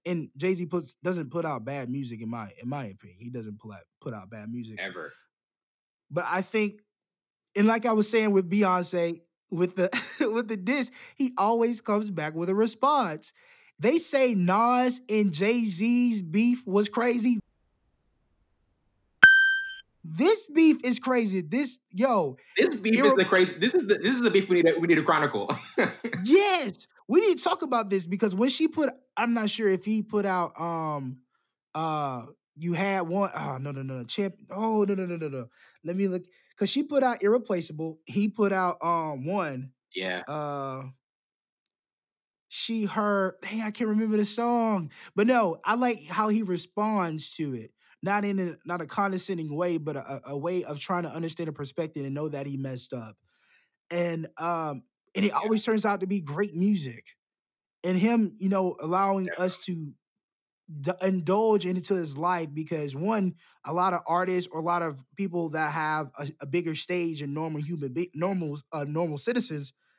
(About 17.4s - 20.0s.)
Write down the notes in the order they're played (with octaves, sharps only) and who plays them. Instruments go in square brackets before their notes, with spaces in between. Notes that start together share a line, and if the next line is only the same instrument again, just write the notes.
[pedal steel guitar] G6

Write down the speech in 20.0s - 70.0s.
This beef is crazy. This yo, this beef is the crazy. This is the this is the beef we need. To, we need to chronicle. yes, we need to talk about this because when she put, I'm not sure if he put out. um uh You had one. Oh no no no no champ. Oh no no no no no. Let me look because she put out irreplaceable. He put out um one. Yeah. Uh she heard, hey, I can't remember the song. But no, I like how he responds to it. Not in a, not a condescending way, but a, a way of trying to understand a perspective and know that he messed up. And um, and it always turns out to be great music. And him, you know, allowing us to d- indulge into his life because one, a lot of artists or a lot of people that have a, a bigger stage and normal human, be- normal, uh, normal citizens,